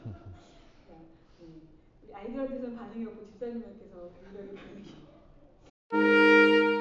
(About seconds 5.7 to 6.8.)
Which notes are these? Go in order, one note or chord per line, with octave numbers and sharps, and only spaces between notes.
G#2 A#4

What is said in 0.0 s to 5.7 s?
자, 네. 우리 아이들한테서는 반응이 없고 집사님한테서 굉장히 반응이.